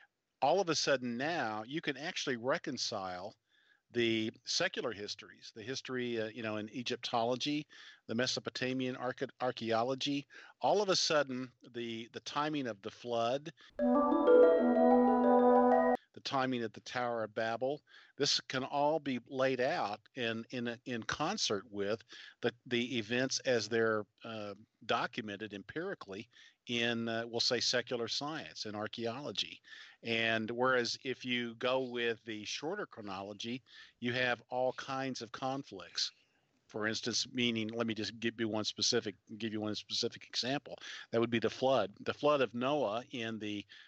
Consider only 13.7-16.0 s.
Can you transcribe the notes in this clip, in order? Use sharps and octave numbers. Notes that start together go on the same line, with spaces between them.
B3 D5
D4 D6
E4 D5
A4 B4
E5
B3 B4
B3 E5
G5
A4
D5
D5
G5
E5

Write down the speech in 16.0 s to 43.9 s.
the timing of the Tower of Babel, this can all be laid out in in in concert with the the events as they're uh, documented empirically in uh, we'll say secular science and archaeology. And whereas if you go with the shorter chronology you have all kinds of conflicts for instance meaning let me just give you one specific give you one specific example. That would be the flood. The flood of noah in the